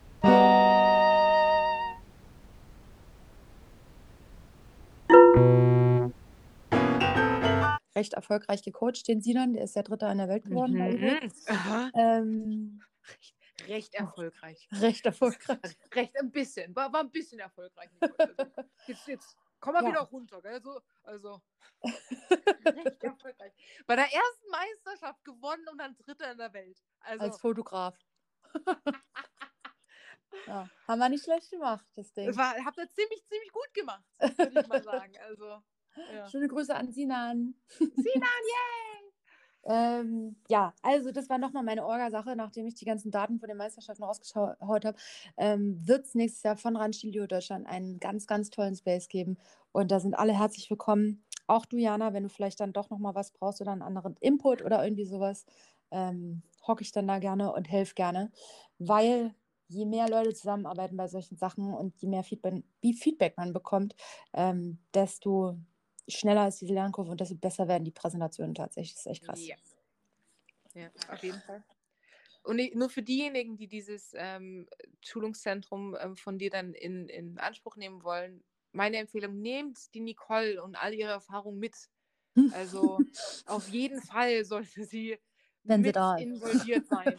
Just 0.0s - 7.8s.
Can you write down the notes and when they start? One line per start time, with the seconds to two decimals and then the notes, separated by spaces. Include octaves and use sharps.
0.24 G3 A#3 B3 F#4 D#5 A#5
5.10 E4 F4 B4
5.37 B2
6.72 B2 E3 A#3 B3 C#4
7.00 F#1 B3 G5 E7 F7
7.15 D#1 B3 C4 A4 G6
7.41 G1 C3 A4 A#4 E5 F#7
7.61 A5 D6 F#6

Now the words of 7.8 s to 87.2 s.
recht erfolgreich gecoacht, den Sinan, der ist ja Dritter in der Welt geworden. Mhm. Ähm, Recht, recht erfolgreich. recht erfolgreich. Recht ein bisschen. War, war ein bisschen erfolgreich. Also, jetzt, jetzt komm mal Ja. wieder runter. Gell? So, also recht erfolgreich. Bei der ersten Meisterschaft gewonnen und dann Dritter in der Welt. Also Als Fotograf. ja, haben wir nicht schlecht gemacht, das Ding. war, habt ihr ziemlich, ziemlich gut gemacht, würde ich mal sagen. Also, ja. Schöne Grüße an Sinan. Sinan, yay! Ähm, ja, also das war nochmal meine Orga-Sache, nachdem ich die ganzen Daten von den Meisterschaften rausgeschaut habe, ähm, wird es nächstes Jahr von Ranchilio Deutschland einen ganz, ganz tollen Space geben. Und da sind alle herzlich willkommen. Auch du, Jana, wenn du vielleicht dann doch nochmal was brauchst oder einen anderen Input oder irgendwie sowas, ähm, hocke ich dann da gerne und helfe gerne. Weil je mehr Leute zusammenarbeiten bei solchen Sachen und je mehr Feedback, Feedback man bekommt, ähm, desto schneller ist diese Lernkurve und desto besser werden die Präsentationen tatsächlich. Das ist echt krass. Ja. ja, auf jeden Fall. Und nur für diejenigen, die dieses ähm, Schulungszentrum ähm, von dir dann in, in Anspruch nehmen wollen, meine Empfehlung, nehmt die Nicole und all ihre Erfahrungen mit. Also auf jeden Fall sollte sie Wenn sie mit da involviert sein.